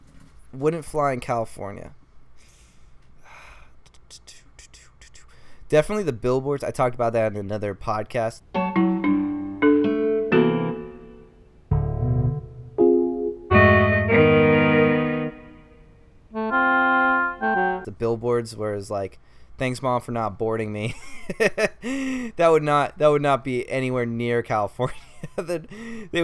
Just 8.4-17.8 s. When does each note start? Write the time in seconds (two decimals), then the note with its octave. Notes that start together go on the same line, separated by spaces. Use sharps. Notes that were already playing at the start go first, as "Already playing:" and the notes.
8.54 F#3 C#5 A5
8.76 F#3 E4
9.04 G2 D4
9.62 D4 A4
9.84 A3
10.32 C3 E3 A#3 B3 F#4 A4
11.71 D1 D3
12.00 B2
12.78 C4 F4 G#4
13.51 F2 G#2 G#3 A3 F#4 D#5
14.09 D#3 B3 A#4
16.33 A3
16.51 C4 F4
17.42 A3 G5
17.55 F#3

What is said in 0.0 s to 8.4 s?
wouldn't fly in California? Definitely the billboards. I talked about that in another podcast.